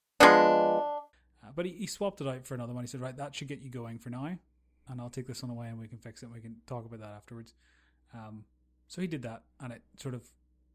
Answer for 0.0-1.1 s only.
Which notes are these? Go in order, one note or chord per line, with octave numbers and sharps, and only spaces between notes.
F3 G#3 B3 D4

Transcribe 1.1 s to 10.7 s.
Uh, but he, he swapped it out for another one. He said, "Right, that should get you going for now, and I'll take this one away and we can fix it. and We can talk about that afterwards." Um, so he did that, and it sort of